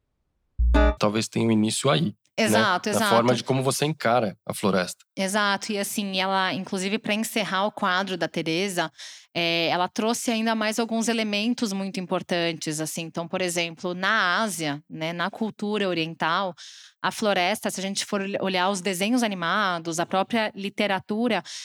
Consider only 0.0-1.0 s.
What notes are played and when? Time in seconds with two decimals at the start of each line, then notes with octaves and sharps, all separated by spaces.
0.59 A#1
0.74 G#3 D4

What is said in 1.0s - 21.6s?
talvez tenham início aí. Exato, né? exato. A forma de como você encara a floresta. Exato, e assim, ela, inclusive, para encerrar o quadro da Teresa, é, ela trouxe ainda mais alguns elementos muito importantes, assim. Então, por exemplo, na Ásia, né, na cultura oriental, a floresta, se a gente for olhar os desenhos animados, a própria literatura,